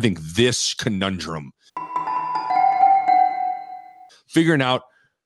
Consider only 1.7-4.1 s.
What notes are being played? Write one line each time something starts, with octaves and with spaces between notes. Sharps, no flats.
B5
B5
A5
B5
A5
F#5
G5
F#5
G5
F#5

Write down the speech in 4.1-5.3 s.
figuring out